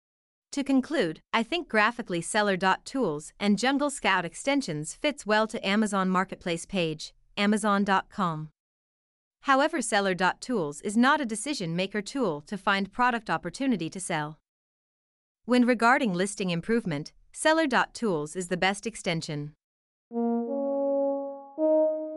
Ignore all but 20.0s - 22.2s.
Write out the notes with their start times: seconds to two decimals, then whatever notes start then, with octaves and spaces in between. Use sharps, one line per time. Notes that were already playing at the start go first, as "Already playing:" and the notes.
20.13 A#3
20.49 C#4
21.58 D#4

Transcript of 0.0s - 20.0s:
to conclude, I think graphically Seller.tools and Jungle Scout extensions fits well to Amazon Marketplace page, amazon.com. However, Seller.tools is not a decision maker tool to find product opportunity to sell. When regarding listing improvement, Seller.tools is the best extension.